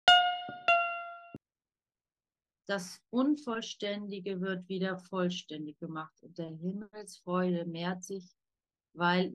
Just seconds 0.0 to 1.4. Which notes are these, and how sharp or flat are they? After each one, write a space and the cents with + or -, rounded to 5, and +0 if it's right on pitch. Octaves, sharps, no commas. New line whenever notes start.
F5 +40
F5 -25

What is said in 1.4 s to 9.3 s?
Das Unvollständige wird wieder vollständig gemacht und der Himmelsfreude mehrt sich, weil